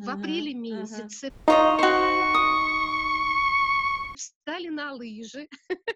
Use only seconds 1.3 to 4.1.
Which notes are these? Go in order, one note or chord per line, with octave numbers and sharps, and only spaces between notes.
D#4 F4 C#5 D#5
F#4 C5 C#6
D#6